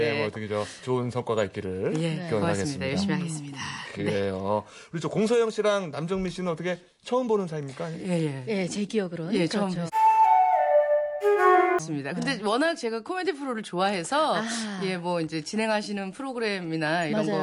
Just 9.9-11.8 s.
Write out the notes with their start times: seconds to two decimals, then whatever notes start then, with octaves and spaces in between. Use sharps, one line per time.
9.93 A5
10.25 F#5
10.57 D5
11.22 G#4
11.37 F#4
11.54 F4